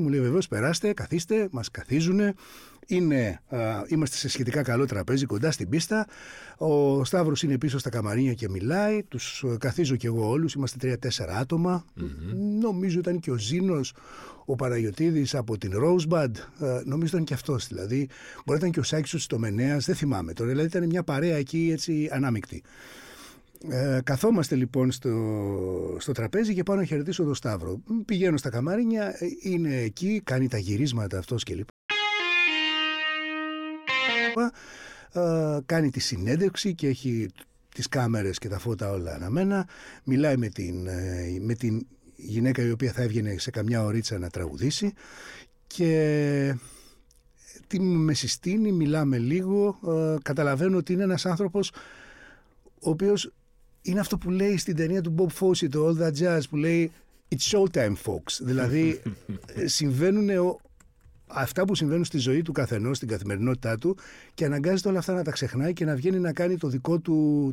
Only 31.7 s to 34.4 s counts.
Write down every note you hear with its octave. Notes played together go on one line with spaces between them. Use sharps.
G#4
F4
D#4
C4
A#3